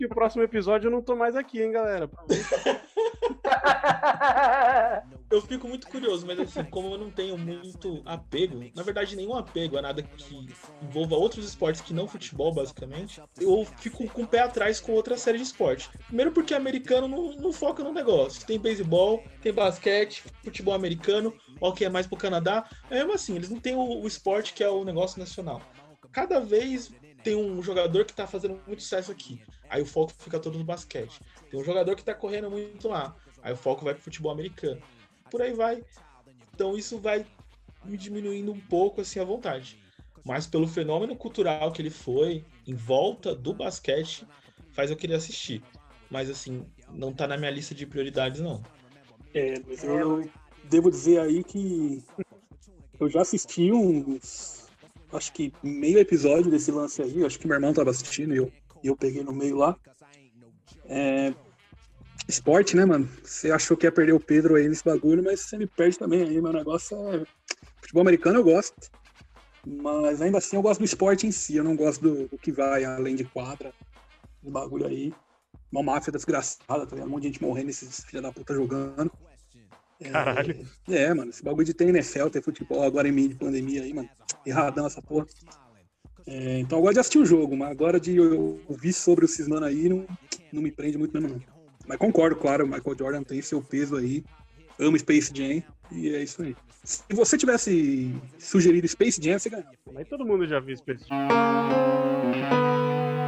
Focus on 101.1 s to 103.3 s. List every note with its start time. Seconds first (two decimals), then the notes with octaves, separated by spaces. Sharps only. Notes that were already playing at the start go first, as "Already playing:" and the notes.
Already playing: C#3
101.30 A#3
101.70 C4
102.23 B2
102.33 C3
102.42 C#3
102.51 D3 B3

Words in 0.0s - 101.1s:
o próximo episódio eu não tô mais aqui, hein, galera. Eu fico muito curioso, mas assim, como eu não tenho muito apego, na verdade nenhum apego a nada que envolva outros esportes que não futebol, basicamente, eu fico com o pé atrás com outra série de esporte. Primeiro porque americano não, não foca no negócio. Tem beisebol, tem basquete, futebol americano, ok, é mais pro Canadá. É mesmo assim, eles não têm o, o esporte que é o negócio nacional. Cada vez tem um jogador que tá fazendo muito sucesso aqui. Aí o foco fica todo no basquete. Tem um jogador que tá correndo muito lá. Aí o foco vai pro futebol americano. Por aí vai. Então isso vai me diminuindo um pouco assim a vontade. Mas pelo fenômeno cultural que ele foi em volta do basquete, faz eu querer assistir. Mas assim, não tá na minha lista de prioridades não. É, mas eu devo dizer aí que eu já assisti uns. Acho que meio episódio desse lance aí. Acho que meu irmão tava assistindo e eu, eu peguei no meio lá. É, esporte, né, mano? Você achou que ia perder o Pedro aí nesse bagulho, mas você me perde também aí. Meu negócio é. Futebol americano eu gosto. Mas ainda assim eu gosto do esporte em si. Eu não gosto do, do que vai além de quadra. Esse bagulho aí. Uma máfia desgraçada, tá? Um monte de gente morrendo, esses filha da puta jogando. É, Caralho. É, mano, esse bagulho de ter NFL, ter futebol agora em meio de pandemia aí, mano. Erradão essa porra. É, então eu gosto de assistir o jogo, mas agora de eu ouvir sobre o Cismano aí não, não me prende muito mesmo, não. Mas concordo, claro, o Michael Jordan tem seu peso aí. Amo Space Jam e é isso aí. Se você tivesse sugerido Space Jam, você ganhava. Mas todo mundo já viu Space